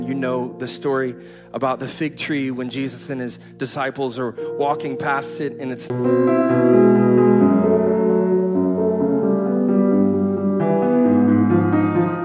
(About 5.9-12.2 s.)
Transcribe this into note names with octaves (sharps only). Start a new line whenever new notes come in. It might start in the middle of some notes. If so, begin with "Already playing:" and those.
Already playing: B2
C4
E4
B2
G#3
B2
G#3
F#2
A3
F#3
F#3
F#3
F#2
A3
C#3
G3
B3
G3
G2
G3
G3
E3
B3
G#2
G#2
F3
D#4
F3